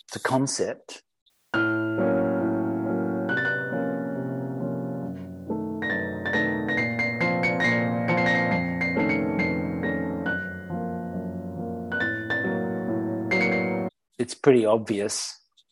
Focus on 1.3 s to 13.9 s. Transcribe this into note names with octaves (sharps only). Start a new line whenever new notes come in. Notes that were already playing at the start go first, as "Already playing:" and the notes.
A2 F6
F#3 A#3 C#4
A2
F#3 A#3 C#4
C3 F#6
A6
F#6
F3 A#3 C#4
C3
F3 A#3 C#4
F#2
D#3 A3
A#6
F#2 A6
A6
D#3 A3 A#6
A#6
A#2 C7
C7
F3 C4 C7
C#7
A#6
A#2 C7
F3 C4 C#7
C7
A#6
C7
F2 C7
C7
D#3 A3 C#4 C7
C#7
F2 C7
D#3 A3 C#4 A#6
F#2 F#6
F3 A#3
F#2
F3 A#3
F#6
A2 A6
A6
F#3 A#3
A2
F#3 A#3 C7
C#7
C7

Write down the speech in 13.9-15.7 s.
It's pretty obvious,